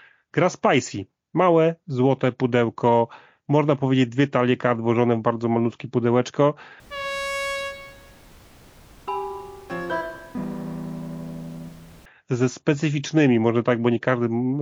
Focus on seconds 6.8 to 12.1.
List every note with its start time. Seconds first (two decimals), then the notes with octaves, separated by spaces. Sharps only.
6.93 C#5
9.08 G4 G#5 B5 E6
9.31 F#4
9.70 F3 C4 C#5
9.90 E4 B4 C5 D5 G6
10.35 E3 G3 B3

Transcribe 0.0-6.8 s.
Gra Spicy małe, złote pudełko, można powiedzieć dwie talie kart włożone w bardzo malutkie pudełeczko,